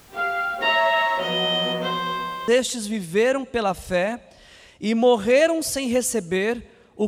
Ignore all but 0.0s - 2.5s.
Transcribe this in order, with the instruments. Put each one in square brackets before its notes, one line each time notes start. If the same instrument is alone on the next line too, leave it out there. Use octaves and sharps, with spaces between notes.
[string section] G4 F5
[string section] C#5 E5 [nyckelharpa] A#5
[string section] F3 F#3 B3 [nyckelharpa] D#5
[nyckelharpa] C5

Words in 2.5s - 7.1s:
estes viveram pela fé e morreram sem receber o